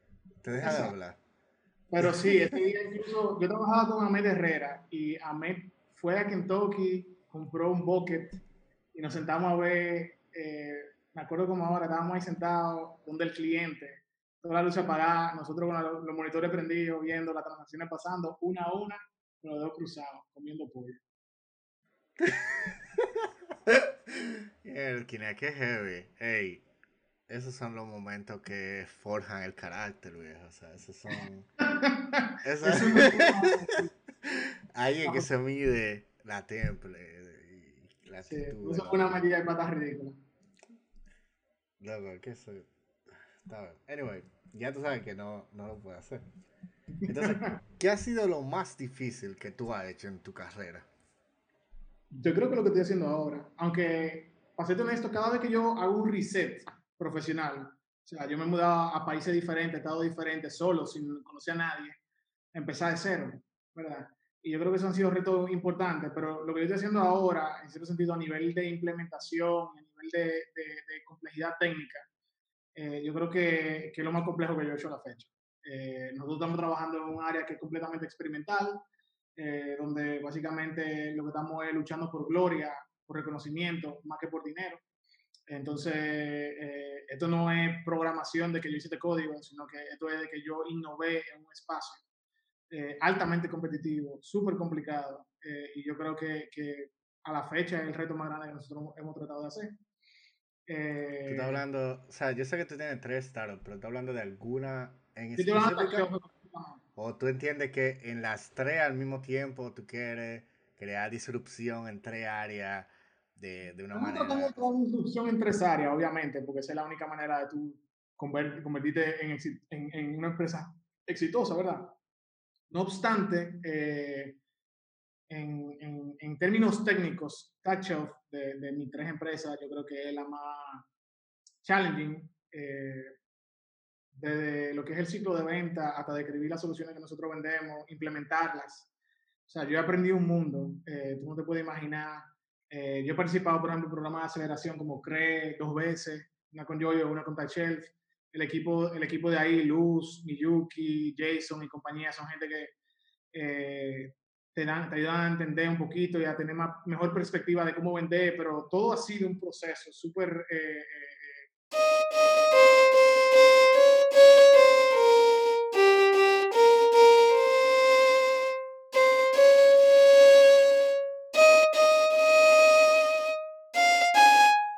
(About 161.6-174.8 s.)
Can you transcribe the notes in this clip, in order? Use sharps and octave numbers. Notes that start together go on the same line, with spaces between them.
D#5
D#5
C5
C5
C5
C#5
C#5
C5
A#4
G4
G4
A#4
A#4
C5
C5
C#5
C#5
D#5
D#5
D#5
F5
G#5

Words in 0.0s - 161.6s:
Te deja Exacto. de hablar. Pero sí, ese día incluso yo trabajaba con Ahmed Herrera y Ahmed fue a Kentucky, compró un bucket y nos sentamos a ver, eh, me acuerdo como ahora, estábamos ahí sentados donde el cliente, toda la luz apagada, nosotros con los, los monitores prendidos, viendo las transacciones pasando una a una, los dos cruzados, comiendo pollo. el que heavy. Ey, esos son los momentos que forjan el carácter, viejo. O sea, esos son. esos... Ahí es que se mide la temple y la actitud. Sí, eso fue una medida de patas ridícula. Loco, que eso. Está bien. Anyway, ya tú sabes que no, no lo puedes hacer. Entonces, ¿qué ha sido lo más difícil que tú has hecho en tu carrera? Yo creo que lo que estoy haciendo ahora, aunque para ser honesto, cada vez que yo hago un reset profesional, o sea, yo me he mudado a países diferentes, estados diferentes, solo, sin conocer a nadie, empezar de cero, ¿verdad? Y yo creo que esos han sido retos importantes, pero lo que yo estoy haciendo ahora, en cierto sentido, a nivel de implementación, a nivel de, de, complejidad técnica, eh, yo creo que, que, es lo más complejo que yo he hecho a la fecha. Eh, nosotros estamos trabajando en un área que es completamente experimental, eh, donde básicamente lo que estamos es luchando por gloria, por reconocimiento, más que por dinero. Entonces, esto no es programación de que yo hice este código, sino que esto es de que yo innové en un espacio eh, altamente competitivo, súper complicado, eh, y yo creo que, que, a la fecha es el reto más grande que nosotros hemos tratado de hacer. Eh, tú estás hablando, o sea, yo sé que tú tienes tres startups, pero estás hablando de alguna en específico. O tú entiendes que en las tres al mismo tiempo tú quieres crear disrupción en tres áreas de, de una manera. Estamos tratando de disrupción en tres áreas, obviamente, porque esa es la única manera de tú convertirte en, en, en una empresa exitosa, ¿verdad? No obstante, eh, en, en, términos técnicos, TouchOff de, de mis tres empresas, yo creo que es la más challenging, eh, desde lo que es el ciclo de venta hasta describir las soluciones que nosotros vendemos, implementarlas. O sea, yo he aprendido un mundo, eh, tú no te puedes imaginar. Yo he participado, por ejemplo, en programas de aceleración como CRE dos veces, una con Yoyo, una con TouchShelf el equipo, el equipo de ahí, Luz, Miyuki, Jason y compañía, son gente que eh, te, dan, te ayudan a entender un poquito y a tener más, mejor perspectiva de cómo vender, pero todo ha sido un proceso súper eh,